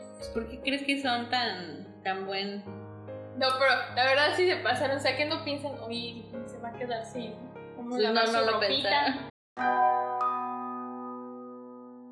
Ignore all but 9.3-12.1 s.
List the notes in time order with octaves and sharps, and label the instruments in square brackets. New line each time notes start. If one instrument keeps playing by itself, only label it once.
[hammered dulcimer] B2 B3 G5
[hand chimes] D#6